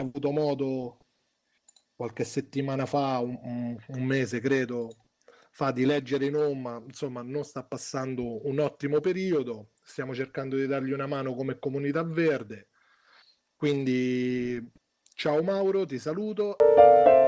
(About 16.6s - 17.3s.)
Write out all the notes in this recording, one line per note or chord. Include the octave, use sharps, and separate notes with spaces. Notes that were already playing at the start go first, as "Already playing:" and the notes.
Already playing: A4 A#4 D5
D5 F5
C5 E5